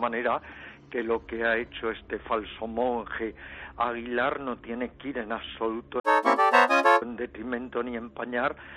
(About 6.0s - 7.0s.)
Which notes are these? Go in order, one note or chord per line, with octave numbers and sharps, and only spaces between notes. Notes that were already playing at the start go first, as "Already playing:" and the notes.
D#4 A4 C#5
A#3 C4 C#4 E4 G4 C#6
G4 A4 D5
B3 C5 C#5 E5 A5 A#5
C#4 F4 D#5 G#5 D#6
F4 A4 C#5